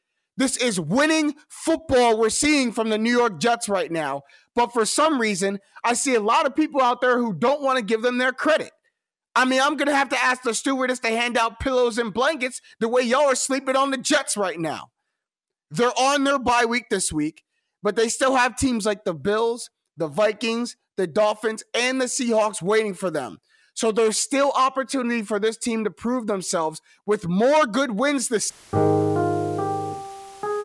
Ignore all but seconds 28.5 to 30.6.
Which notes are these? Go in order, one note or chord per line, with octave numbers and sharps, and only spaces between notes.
G#2 D#3 G#3 G4
F4
G4
G#4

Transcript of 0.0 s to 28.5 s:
This is winning football we're seeing from the New York Jets right now. But for some reason, I see a lot of people out there who don't want to give them their credit. I mean, I'm going to have to ask the stewardess to hand out pillows and blankets the way y'all are sleeping on the Jets right now. They're on their bye week this week, but they still have teams like the Bills, the Vikings, the Dolphins, and the Seahawks waiting for them. So there's still opportunity for this team to prove themselves with more good wins this